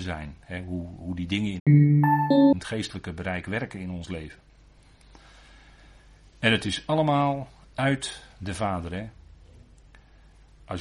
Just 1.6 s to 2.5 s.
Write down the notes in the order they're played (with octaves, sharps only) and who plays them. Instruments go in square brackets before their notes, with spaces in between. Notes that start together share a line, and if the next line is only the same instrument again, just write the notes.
[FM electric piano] D3
A5
C#4